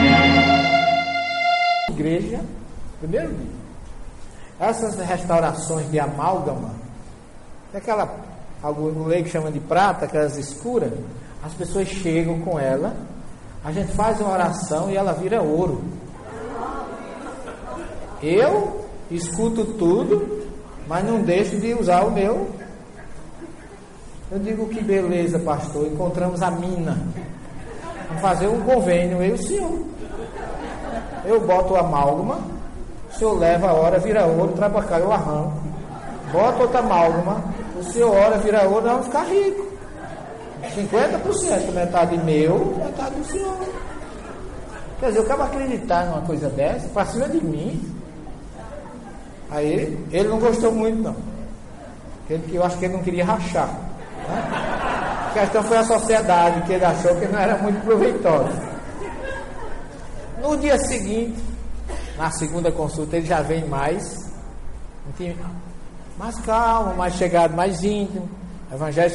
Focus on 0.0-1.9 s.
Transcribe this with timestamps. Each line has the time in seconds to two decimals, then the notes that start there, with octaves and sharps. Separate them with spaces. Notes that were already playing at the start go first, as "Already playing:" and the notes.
Already playing: F2 C#3 E3 A#3 C#4 F5
0.86 F5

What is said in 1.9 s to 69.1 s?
igreja, primeiro dia, essas restaurações de amálgama, aquela, algum que chama de prata, aquelas escuras, as pessoas chegam com ela, a gente faz uma oração e ela vira ouro. Eu escuto tudo, mas não deixo de usar o meu. Eu digo que beleza, pastor, encontramos a mina. Vamos fazer um convênio, eu e o senhor. Eu boto o amálgama o senhor leva a hora, vira ouro, traz para cá, eu arranco. Bota outra amálgama, o senhor ora, vira ouro, nós vamos ficar rico. 50%, metade meu, metade do senhor. Quer dizer, eu acabo acreditar numa coisa dessa, para cima de mim. Aí ele não gostou muito, não. Ele, eu acho que ele não queria rachar. Né? A questão foi a sociedade, que ele achou que não era muito proveitosa. No dia seguinte, na segunda consulta ele já vem mais, mais calmo, mais chegado, mais íntimo. Evangelho